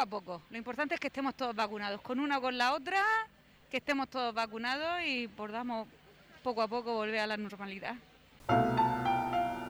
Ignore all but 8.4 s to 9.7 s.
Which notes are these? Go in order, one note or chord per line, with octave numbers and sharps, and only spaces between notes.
C2 B2 A3 F5
A5
G5
F5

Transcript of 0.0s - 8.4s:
poco. Lo importante es que estemos todos vacunados, con una o con la otra, que estemos todos vacunados y podamos poco a poco volver a la normalidad.